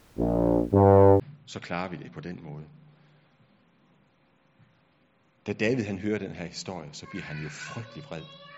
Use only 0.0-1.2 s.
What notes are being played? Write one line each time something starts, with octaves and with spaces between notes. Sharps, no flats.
A#1
G2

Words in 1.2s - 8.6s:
Så klarer vi det på den måde. Da David han hører den her historie, så bliver han jo frygtelig vred.